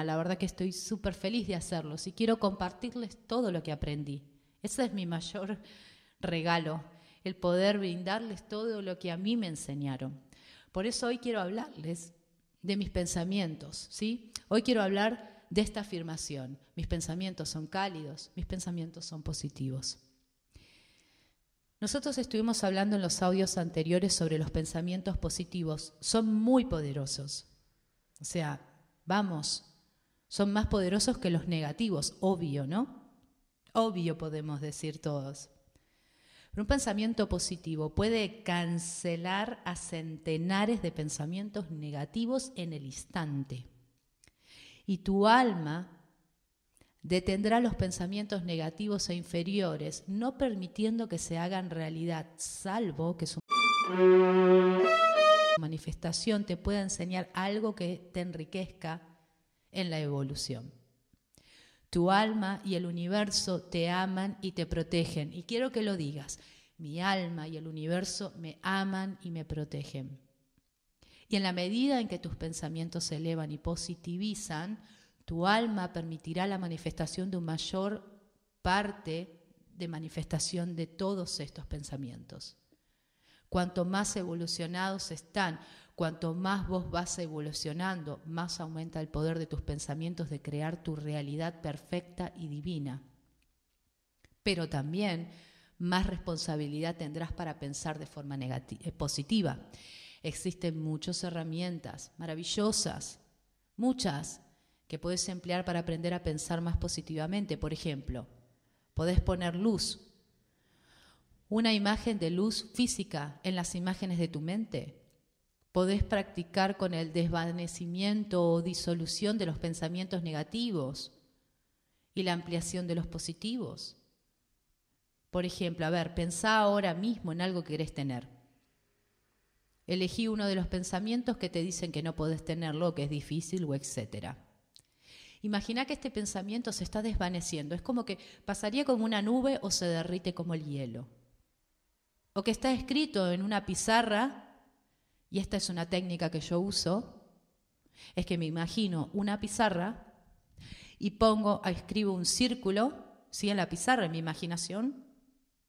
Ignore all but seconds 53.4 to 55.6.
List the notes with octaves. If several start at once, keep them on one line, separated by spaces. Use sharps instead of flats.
D6
F#3
E5
D#5